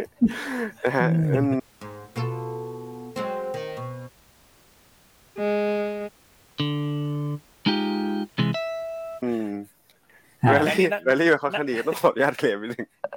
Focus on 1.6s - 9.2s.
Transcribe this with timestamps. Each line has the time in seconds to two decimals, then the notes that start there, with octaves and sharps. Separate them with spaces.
1.81 G#2
2.16 B2 F4 A4
3.16 F#3 G#3 C4
3.54 D#3
3.77 B2
5.38 G#3
6.60 D3
7.66 G#3 D#4 F4 G4
8.38 C3 E3 G#3
8.54 E5